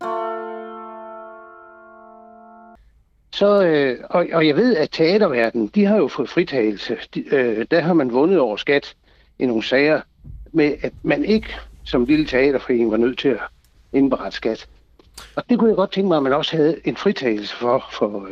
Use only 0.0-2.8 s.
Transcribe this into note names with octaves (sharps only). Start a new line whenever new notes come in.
A3 F4